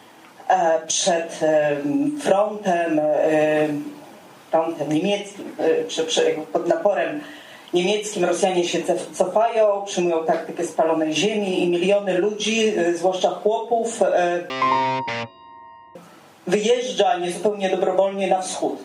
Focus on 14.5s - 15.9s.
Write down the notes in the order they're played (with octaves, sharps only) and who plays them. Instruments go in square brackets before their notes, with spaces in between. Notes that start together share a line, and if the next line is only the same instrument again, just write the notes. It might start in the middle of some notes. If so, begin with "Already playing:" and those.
Already playing: [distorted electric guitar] C3
[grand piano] C6
A#5
[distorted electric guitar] A#2